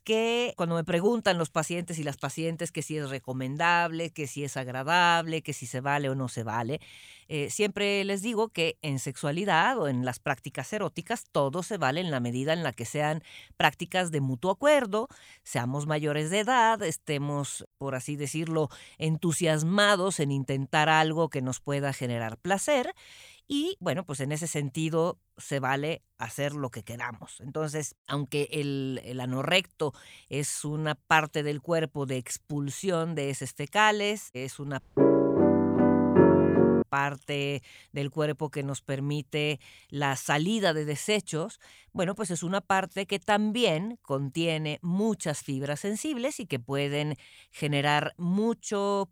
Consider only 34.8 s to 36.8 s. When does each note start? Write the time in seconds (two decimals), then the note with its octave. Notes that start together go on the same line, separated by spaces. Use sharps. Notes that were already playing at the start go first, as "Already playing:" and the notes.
34.97 C#3 G3 C#4 E4 A#4
35.36 G2 E3 B3 D4
35.76 G2 E3 B3 D4
36.16 F#2 C#3 E3 A#3 C#4
36.55 F#2 C#3 E3 A#3 C#4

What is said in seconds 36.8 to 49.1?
parte del cuerpo que nos permite la salida de desechos, bueno, pues es una parte que también contiene muchas fibras sensibles y que pueden generar mucho